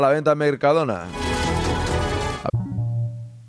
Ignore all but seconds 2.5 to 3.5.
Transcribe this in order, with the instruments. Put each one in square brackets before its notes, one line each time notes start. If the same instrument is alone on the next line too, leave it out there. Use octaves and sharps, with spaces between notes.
[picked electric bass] A#2
F#3
C#4
F#3
A#2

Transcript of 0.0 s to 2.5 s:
la venta en Mercadona. A